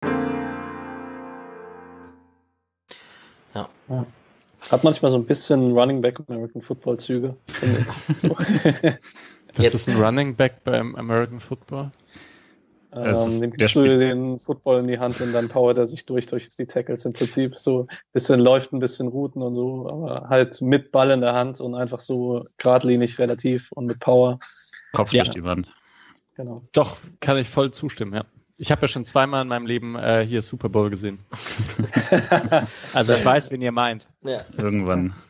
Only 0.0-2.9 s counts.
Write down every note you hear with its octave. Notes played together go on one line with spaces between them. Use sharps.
F2 D3 A3 A#3 C4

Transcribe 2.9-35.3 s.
ja. ja. Hat manchmal so ein bisschen Running Back American Football Züge. So. Was ist ein Running Back beim American Football? Ähm, dem gibst du den Football in die Hand und dann powert er sich durch durch die Tackles im Prinzip so ein bisschen läuft, ein bisschen Routen und so, aber halt mit Ball in der Hand und einfach so geradlinig relativ und mit Power. Kopf ja. durch die Wand. Genau. Doch, kann ich voll zustimmen, ja. Ich habe ja schon zweimal in meinem Leben äh, hier Super Bowl gesehen. also ich weiß, wen ihr meint. Ja. Irgendwann.